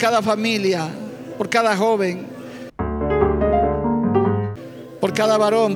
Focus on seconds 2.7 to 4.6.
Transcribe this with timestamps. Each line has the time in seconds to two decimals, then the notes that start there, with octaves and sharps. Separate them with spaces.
2.79 D2
3.01 D3
3.10 G#4
3.21 D2 G4
3.41 G#3 D#5
3.52 F5
3.62 D3
3.84 A#3
4.03 G#2
4.15 G4
4.25 G#2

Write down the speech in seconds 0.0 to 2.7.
cada familia, por cada joven,